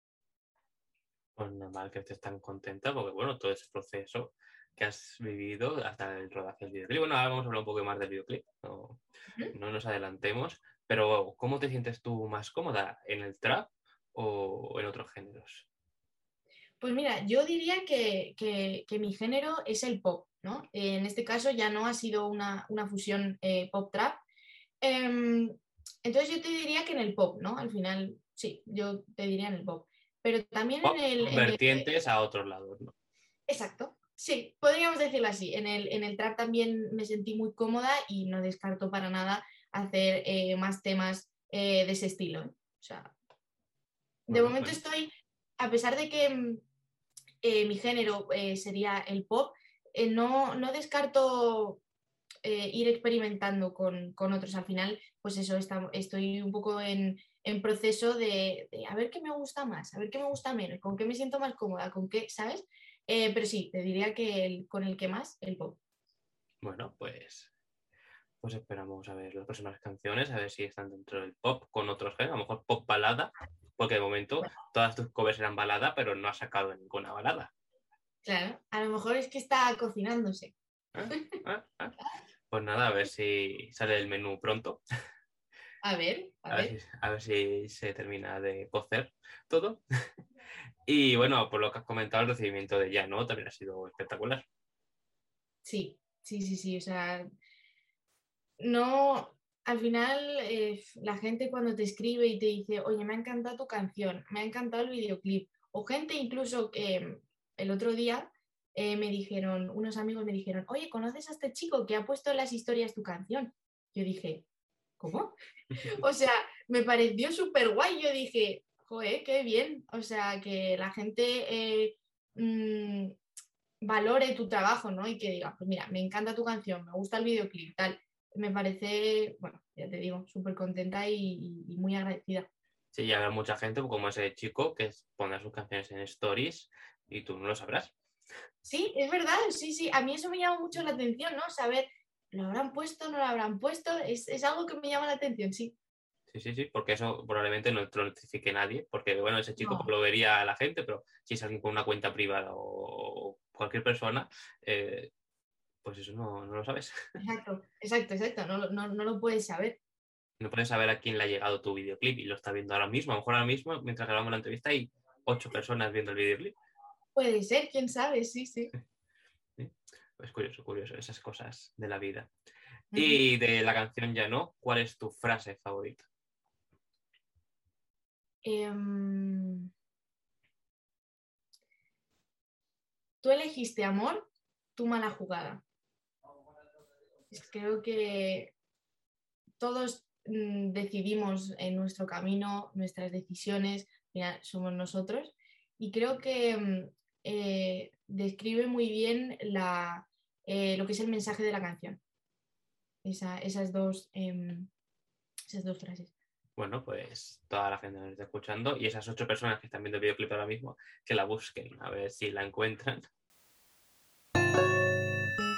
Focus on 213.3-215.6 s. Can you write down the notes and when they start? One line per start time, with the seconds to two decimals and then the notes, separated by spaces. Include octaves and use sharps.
214.35 G#2 C3 D#3 F4 A6 E7
214.54 F#4 C#5
215.38 G#3 E6 E7